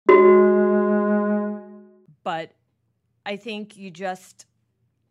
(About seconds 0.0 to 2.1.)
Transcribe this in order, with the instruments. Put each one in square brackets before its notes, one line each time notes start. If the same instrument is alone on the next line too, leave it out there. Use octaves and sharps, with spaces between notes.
[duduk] G#3 [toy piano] F#4